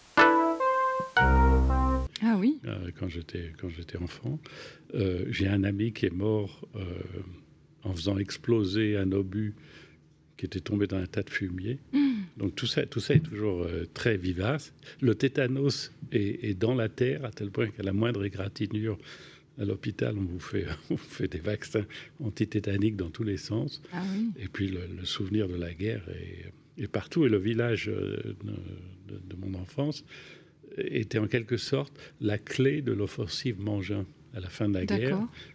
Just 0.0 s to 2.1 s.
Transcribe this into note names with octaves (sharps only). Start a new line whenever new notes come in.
D4 E4 A4 B4
C5
C2 A#4 F#5
C4